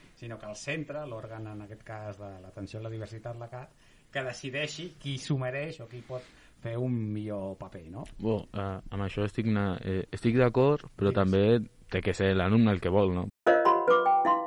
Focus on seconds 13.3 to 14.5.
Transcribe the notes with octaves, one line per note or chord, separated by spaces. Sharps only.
F4 A#4 C5 C#5 D#5 F5
G4 F#5 B5 C6
B4 D6
G5
E4 F5 C6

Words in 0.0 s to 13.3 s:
sinó que el centre, l'òrgan en aquest cas de l'atenció a la diversitat, la CAT, que decideixi qui s'ho mereix o qui pot fer un millor paper, no? Bo, eh, amb això estic, na, eh, estic d'acord, però Sí, també té que ser l'alumne el que vol, no?